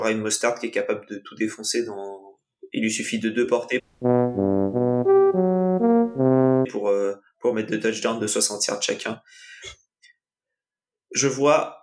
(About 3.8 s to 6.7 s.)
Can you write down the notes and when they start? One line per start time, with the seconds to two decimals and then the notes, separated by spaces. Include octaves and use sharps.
4.03 B2
4.36 G2
4.73 B2
5.05 G4
5.34 F#3
5.80 A#3
6.17 C3